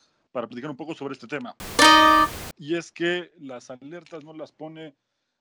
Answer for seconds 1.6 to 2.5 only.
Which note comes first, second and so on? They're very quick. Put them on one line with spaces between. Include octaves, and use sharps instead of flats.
D5 D#4 D#5